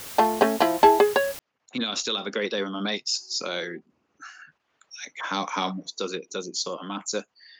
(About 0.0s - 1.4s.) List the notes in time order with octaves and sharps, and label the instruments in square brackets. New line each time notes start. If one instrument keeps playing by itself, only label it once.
[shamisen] A3 F4 A5
A3 C#4
F3 E4
E4 G#4 A5
G#4
C#5